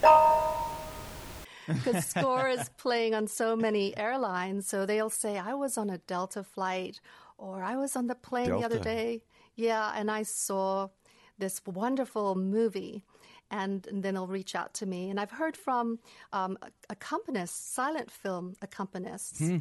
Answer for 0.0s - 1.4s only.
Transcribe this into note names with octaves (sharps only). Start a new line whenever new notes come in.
D#5 E5 A#5 B5 D#6